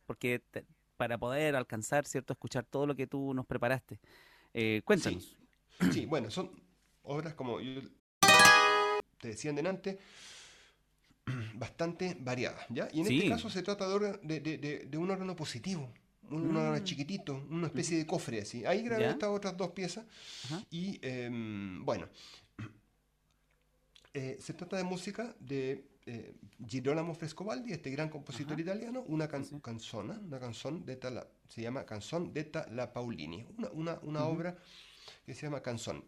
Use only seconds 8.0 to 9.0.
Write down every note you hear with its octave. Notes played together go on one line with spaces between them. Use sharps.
G4
D#5
B4
G#5
G#4